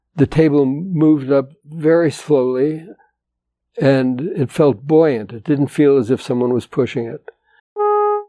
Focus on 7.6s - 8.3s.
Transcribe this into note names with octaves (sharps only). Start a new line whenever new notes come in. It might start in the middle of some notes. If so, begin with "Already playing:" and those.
G#4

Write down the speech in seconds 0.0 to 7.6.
the table moved up very slowly and it felt buoyant. It didn't feel as if someone was pushing it.